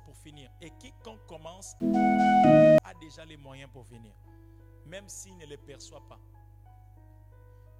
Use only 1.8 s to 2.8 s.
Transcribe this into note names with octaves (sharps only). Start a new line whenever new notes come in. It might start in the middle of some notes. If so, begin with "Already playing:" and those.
Already playing: E3 G#3 B3 E4
F#5
F#5
D#3 A#3 D#4 D#5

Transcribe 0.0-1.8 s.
pour finir. Et quiconque commence